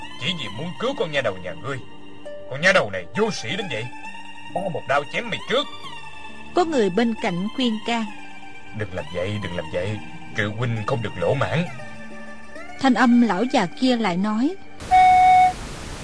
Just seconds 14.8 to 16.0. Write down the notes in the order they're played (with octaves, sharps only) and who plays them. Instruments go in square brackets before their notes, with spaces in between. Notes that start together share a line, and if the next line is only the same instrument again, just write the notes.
[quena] F#5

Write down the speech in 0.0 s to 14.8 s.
Chỉ vì muốn cứu con nha đầu nhà ngươi Con nha đầu này vô sĩ đến vậy Có một đao chém mày trước Có người bên cạnh khuyên can Đừng làm vậy, đừng làm vậy Triệu huynh không được lỗ mãn Thanh âm lão già kia lại nói,